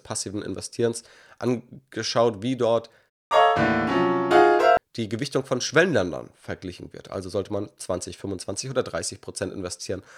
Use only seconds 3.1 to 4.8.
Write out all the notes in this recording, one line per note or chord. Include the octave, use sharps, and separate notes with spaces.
A4 C#5 D#5 F5 A#5 D6
D#2 A2 D3 E3
C3 F3 F#3 C#4
D#4 F4 F#4 G#4 D#5 F#5
A#4 C5 E5 F5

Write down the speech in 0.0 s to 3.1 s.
passiven Investierens, angeschaut, wie dort